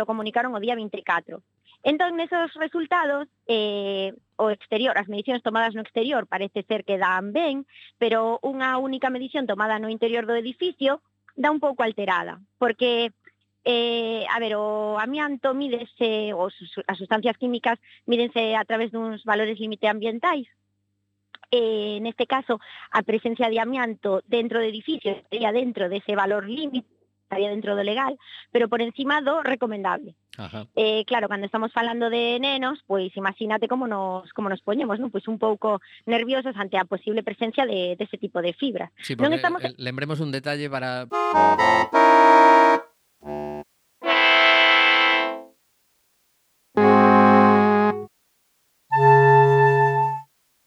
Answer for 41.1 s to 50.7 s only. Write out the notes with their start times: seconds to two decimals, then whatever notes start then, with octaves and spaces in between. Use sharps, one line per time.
41.12 F4 G#4
41.34 F#2 G#3 D#4
41.58 F2 A2 F3 A4 A#5 B5
41.94 C#4 D#4 E4 A#4
43.23 D2
44.04 A3 B3 C4 E4
46.77 G#2 G#3 C4 F#4 G#4
48.92 C#3 A5